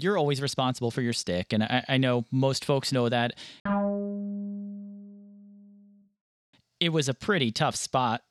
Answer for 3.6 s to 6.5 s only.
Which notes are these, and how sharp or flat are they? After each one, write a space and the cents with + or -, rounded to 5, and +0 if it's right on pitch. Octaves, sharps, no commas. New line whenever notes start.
G#3 -45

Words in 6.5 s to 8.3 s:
It was a pretty tough spot.